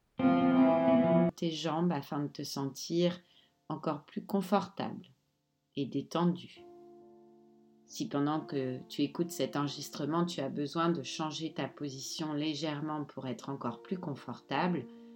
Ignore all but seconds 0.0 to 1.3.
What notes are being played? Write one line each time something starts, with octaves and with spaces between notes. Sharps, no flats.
F3 C4
C4
E3 C4
C4
B3
F3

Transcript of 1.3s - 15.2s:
tes jambes afin de te sentir encore plus confortable et détendu. Si pendant que tu écoutes cet enregistrement, tu as besoin de changer ta position légèrement pour être encore plus confortable,